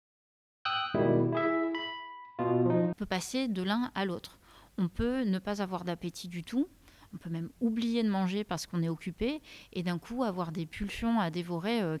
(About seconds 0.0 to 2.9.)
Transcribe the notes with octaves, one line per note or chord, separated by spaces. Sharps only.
G5 D#6 E6 F#6 G6
B2 D#3 G3 G#3 E4
E4 G#4 E5
B5
B2 F4
F3 D#4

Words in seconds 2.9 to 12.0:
peut passer de l'un à l'autre. On peut ne pas avoir d'appétit du tout, on peut même oublier de manger parce qu'on est occupé et d'un coup avoir des pulsions à dévorer